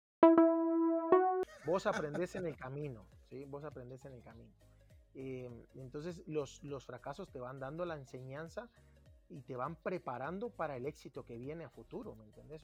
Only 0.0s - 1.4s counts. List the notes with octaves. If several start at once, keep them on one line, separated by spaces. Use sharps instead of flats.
E4
E4
F#4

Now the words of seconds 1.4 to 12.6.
vos aprendés en el camino. ¿sí? Vos aprendés en el camino. Em, entonces, los, los fracasos te van dando la enseñanza y te van preparando para el éxito que viene a futuro. ¿Me entendés?